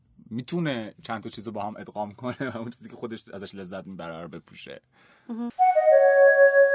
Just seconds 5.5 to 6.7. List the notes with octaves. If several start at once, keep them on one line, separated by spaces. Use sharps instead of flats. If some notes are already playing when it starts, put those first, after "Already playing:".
F#5
D#5
C#5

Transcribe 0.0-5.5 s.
می‌تونه چند تا چیز رو با هم ادغام کنه و اون چیزی که خودش ازش لذت می‌بره رو بپوشه.